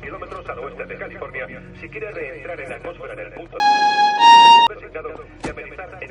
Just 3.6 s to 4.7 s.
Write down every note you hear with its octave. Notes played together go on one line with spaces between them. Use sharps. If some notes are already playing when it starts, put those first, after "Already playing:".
Already playing: G#5
A#5